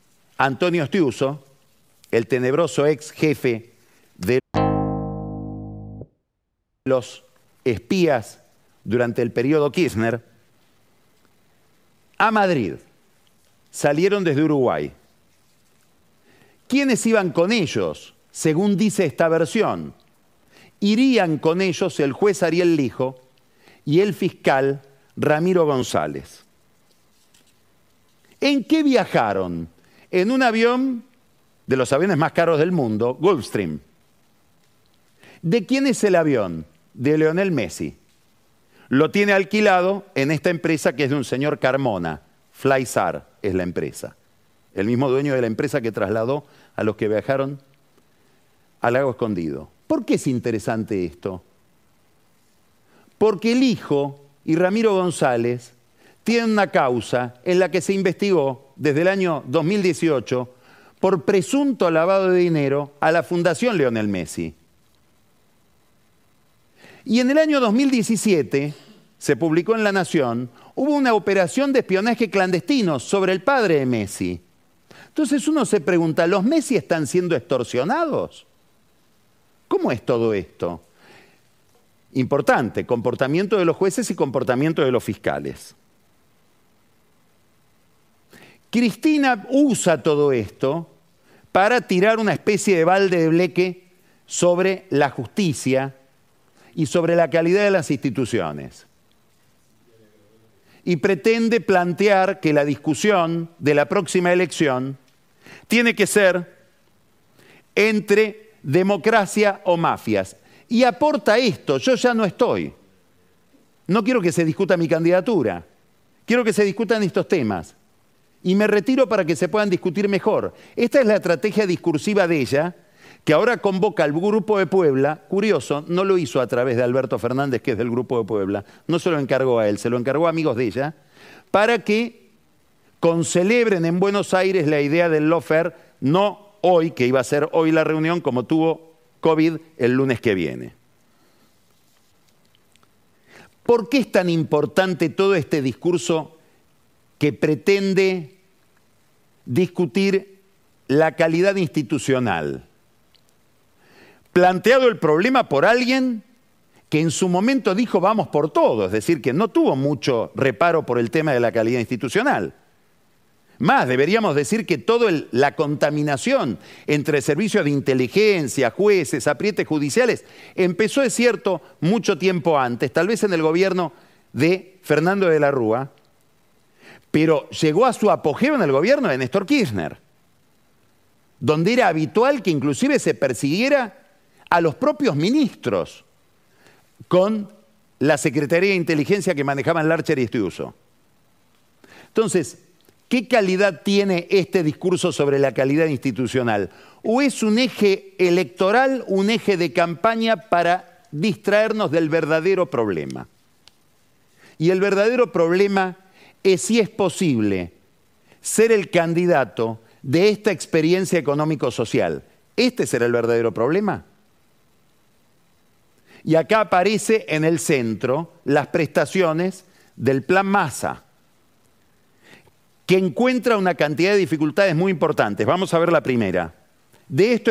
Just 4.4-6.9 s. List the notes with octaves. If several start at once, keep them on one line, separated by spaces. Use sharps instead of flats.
G#1 D#3 C4